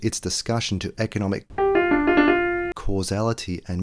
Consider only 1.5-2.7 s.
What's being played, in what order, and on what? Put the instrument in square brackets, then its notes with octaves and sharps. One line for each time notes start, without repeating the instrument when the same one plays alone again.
[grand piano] G4
F4
D4
F4
D4
F4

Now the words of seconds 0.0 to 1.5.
its discussion to economic